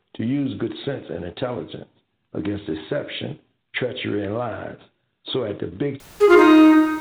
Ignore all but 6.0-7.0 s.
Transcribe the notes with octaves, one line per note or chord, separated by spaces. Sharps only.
G#4
F4
D#4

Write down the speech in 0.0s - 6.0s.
to use good sense and intelligence against deception, treachery, and lies. So at the Big